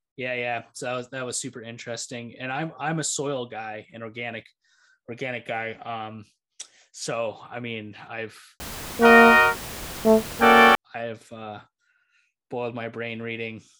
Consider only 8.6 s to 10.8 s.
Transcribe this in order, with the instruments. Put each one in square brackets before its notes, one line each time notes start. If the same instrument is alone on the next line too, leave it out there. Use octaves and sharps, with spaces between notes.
[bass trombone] A#3 [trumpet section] F#4 A#4 D#5
[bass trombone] A3
[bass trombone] A#3 [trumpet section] C#4 F#4 A4 D5 G5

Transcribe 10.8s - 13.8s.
I've uh, boiled my brain reading